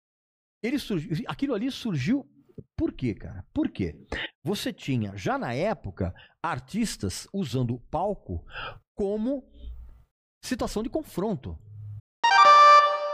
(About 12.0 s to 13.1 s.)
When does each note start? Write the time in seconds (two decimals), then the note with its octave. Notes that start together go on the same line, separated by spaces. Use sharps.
12.24 A#5
12.31 G5
12.38 D6
12.45 D5